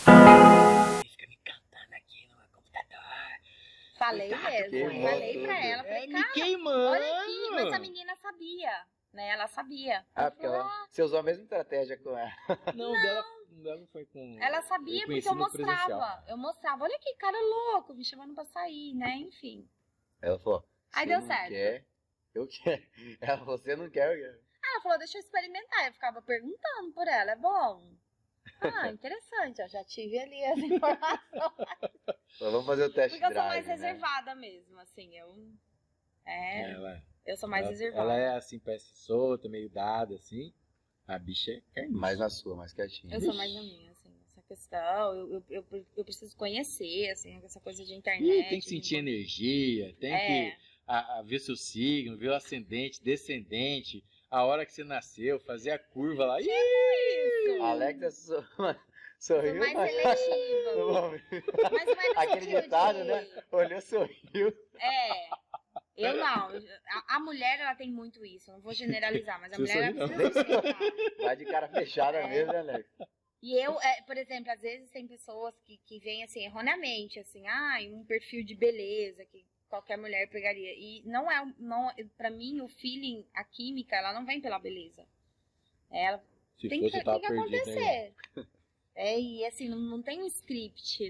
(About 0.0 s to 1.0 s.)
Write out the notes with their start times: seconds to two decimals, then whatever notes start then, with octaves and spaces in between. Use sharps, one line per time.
0.08 F3 G#3 B3
0.27 G#4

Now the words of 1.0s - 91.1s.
ele fica me cantando aqui no meu computador. Falei Coitado, mesmo. queimou Falei tudo. pra ela. É, Falei, me cara, queimando. olha aqui. Mas a menina sabia. Né? Ela sabia. Ah, porque ela, você usou a mesma estratégia com ela. Não, dela, dela não foi com... Ela sabia porque eu mostrava. presencial. Eu mostrava, olha que cara louco, me chamando pra sair, né? Enfim. Ela falou, Aí "Você deu não certo. Quer, eu quero. Ela falou, você não quer, eu quero. Ela falou, deixa eu experimentar. Eu ficava perguntando por ela, é bom? Ah, interessante, eu já tive ali as informações. Falou, vamos fazer o teste Porque eu sou mais né? reservada mesmo, assim, eu. É, Ela, eu sou mais ela, reservada. ela é assim, parece solta, meio dada, assim. A bicha é. Mais na sua, mais quietinha. Eu sou mais na minha, assim, essa questão. Eu, eu, eu, eu preciso conhecer, assim, essa coisa de internet. Ih, tem que sentir energia, tem É. que a, a ver seu signo, ver o ascendente, descendente, a hora que você nasceu, fazer a curva lá. Ih, Isso. A Alexa so- Sou sorriu, mais mas... seletiva. Mas no Aquele ditado, de... né? Olhou, sorriu. É. Eu não. A, a mulher, ela tem muito isso. Não vou generalizar, mas a mulher, ela. Vai de cara fechada É. mesmo, né, Alex? E eu, é, por exemplo, às vezes tem pessoas que, que vêm assim, erroneamente, assim, ah, um perfil de beleza que qualquer mulher pegaria. E não é, não, pra mim, o feeling, a química, ela não vem pela beleza. Ela, Se tem fosse, que, eu tava tem que perdido acontecer. É, e assim, não, não tem um script,